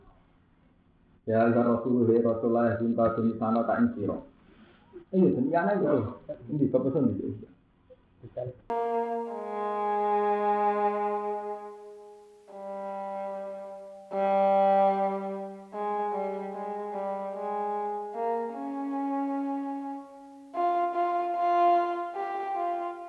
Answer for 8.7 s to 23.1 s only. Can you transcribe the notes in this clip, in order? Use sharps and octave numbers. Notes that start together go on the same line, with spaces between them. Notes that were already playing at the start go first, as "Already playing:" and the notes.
Already playing: A#3
G#3
G3
G3
G#3
G3
G#3
G3
G#3
A#3
C#4
F4
F4
F4
G4
F4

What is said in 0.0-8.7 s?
Ya Allah Rasulullah Rasulullah cinta sini sana tak insiro. Iya, demikian aja. Ini kepesan di sini.